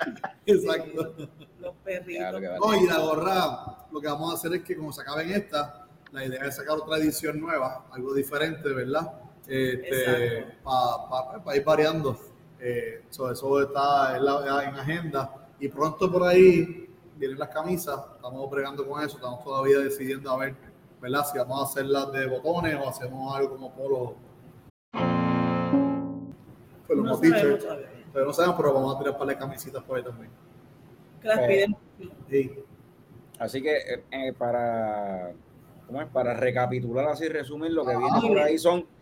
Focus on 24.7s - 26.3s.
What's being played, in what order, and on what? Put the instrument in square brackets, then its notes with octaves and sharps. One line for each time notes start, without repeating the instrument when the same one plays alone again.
[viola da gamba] F2 A#2 C4
[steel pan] C#4